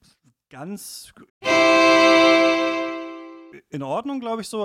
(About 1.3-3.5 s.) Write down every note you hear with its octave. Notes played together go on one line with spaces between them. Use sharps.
E4 G4 C5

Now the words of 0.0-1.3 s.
ganz